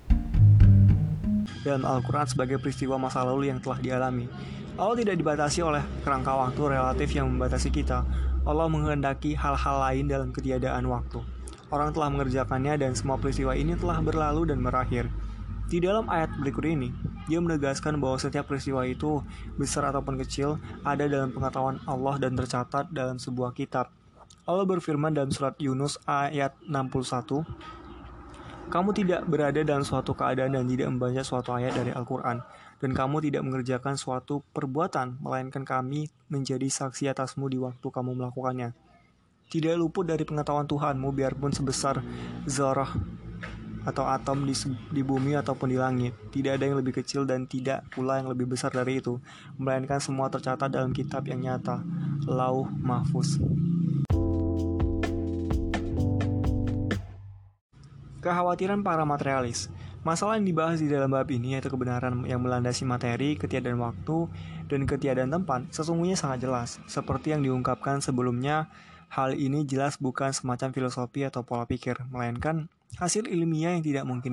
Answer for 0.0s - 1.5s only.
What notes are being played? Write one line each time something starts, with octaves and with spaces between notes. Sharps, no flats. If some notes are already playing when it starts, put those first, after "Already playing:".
A#3 D4
G#2 D#3
G2 C#3
D3 D#3
G#3